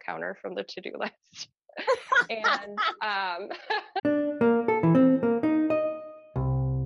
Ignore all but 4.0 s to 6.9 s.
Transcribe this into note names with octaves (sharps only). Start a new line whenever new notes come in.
D4
A#3
A4
E3
C4
A#3
D#4
D#5
C2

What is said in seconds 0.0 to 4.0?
counter from the to-do list. and um